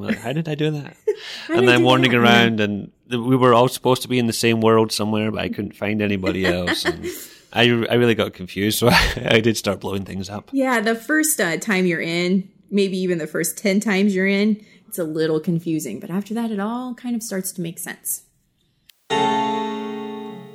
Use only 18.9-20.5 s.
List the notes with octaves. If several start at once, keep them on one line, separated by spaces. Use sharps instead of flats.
A2 C#3 A4 A#5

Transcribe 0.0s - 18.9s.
like, "How did I do that?" and then wandering that? around, and we were all supposed to be in the same world somewhere, but I couldn't find anybody else. And I I really got confused, so I, I did start blowing things up. Yeah, the first uh, time you're in, maybe even the first 10 times you're in, it's a little confusing. But after that, it all kind of starts to make sense.